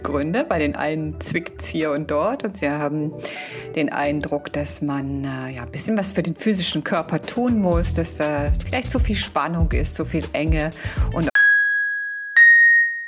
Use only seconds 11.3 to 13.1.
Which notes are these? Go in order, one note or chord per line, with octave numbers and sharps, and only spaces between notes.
G#6
A#6